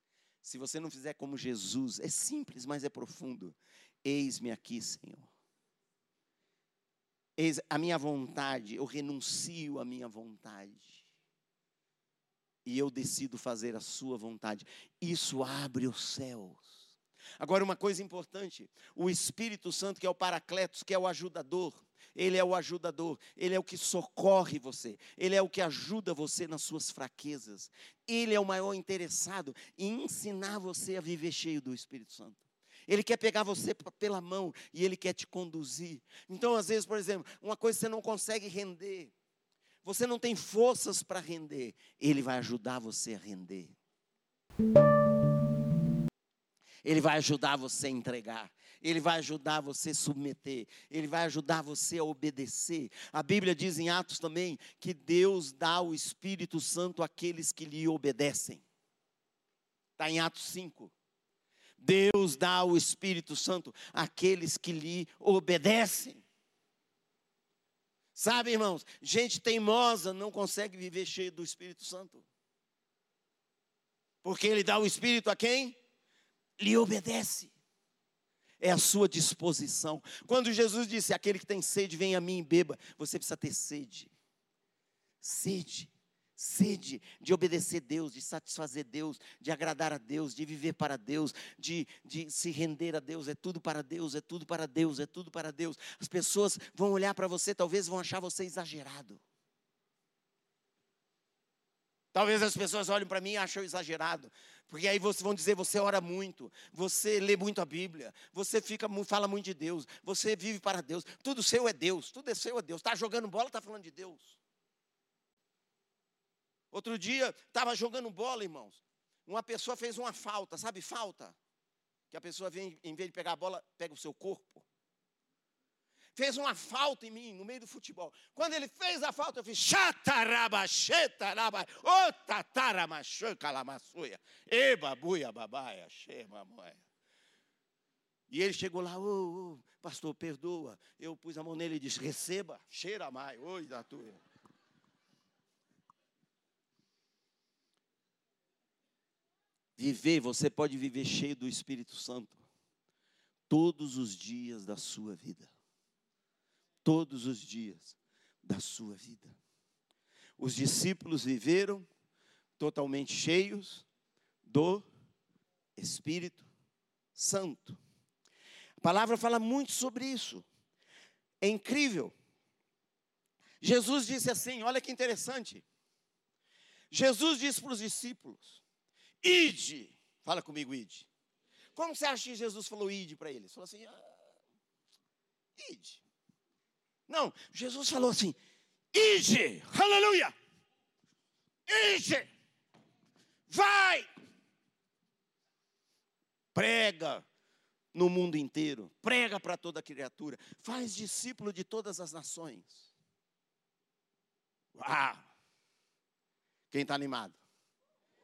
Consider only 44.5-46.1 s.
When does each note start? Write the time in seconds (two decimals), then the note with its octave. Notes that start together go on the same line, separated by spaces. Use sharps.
44.59 A3
44.75 D3 D5
44.90 D3
45.06 A3
45.23 D3
45.39 A#3
45.54 A#3
45.71 E3
45.86 A#3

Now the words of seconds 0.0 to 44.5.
se você não fizer como Jesus, é simples, mas é profundo. Eis-me aqui, Senhor. Eis a minha vontade, eu renuncio à minha vontade. E eu decido fazer a sua vontade. Isso abre os céus. Agora, uma coisa importante: o Espírito Santo, que é o Paracletos, que é o ajudador, ele é o ajudador, ele é o que socorre você, ele é o que ajuda você nas suas fraquezas. Ele é o maior interessado em ensinar você a viver cheio do Espírito Santo. Ele quer pegar você pela mão e ele quer te conduzir. Então, às vezes, por exemplo, uma coisa você não consegue render, você não tem forças para render, ele vai ajudar você a render.